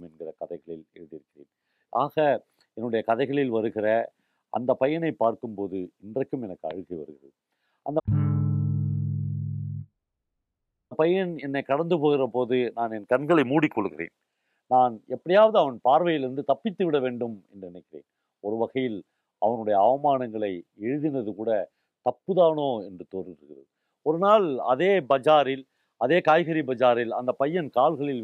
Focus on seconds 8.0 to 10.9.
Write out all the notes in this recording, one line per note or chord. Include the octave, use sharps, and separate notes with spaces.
G#2 D3